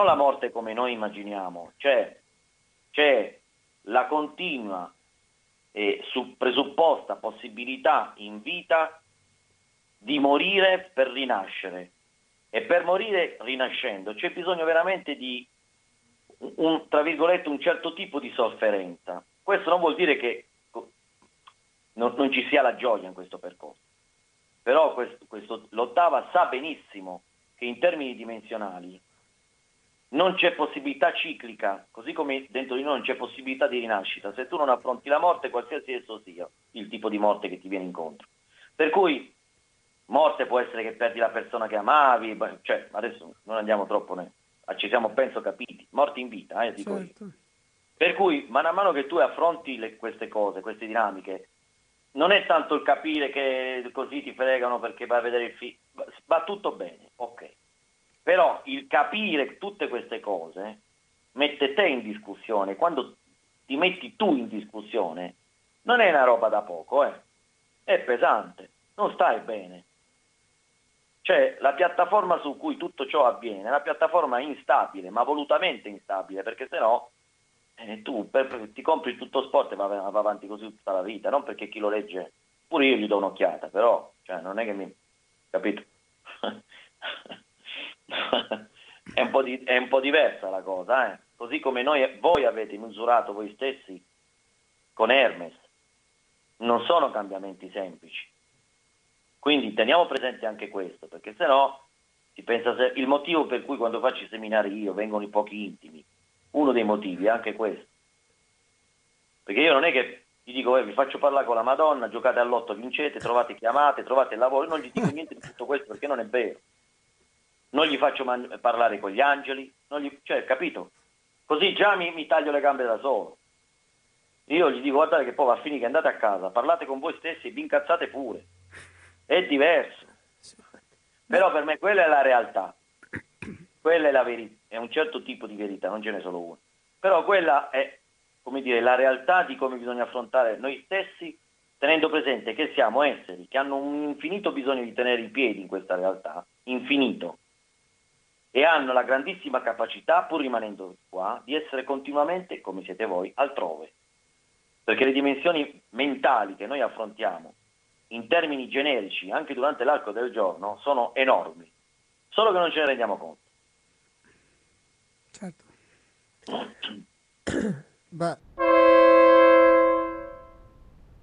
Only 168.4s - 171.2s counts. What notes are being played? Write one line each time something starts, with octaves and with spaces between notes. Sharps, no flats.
E4 C5 C#5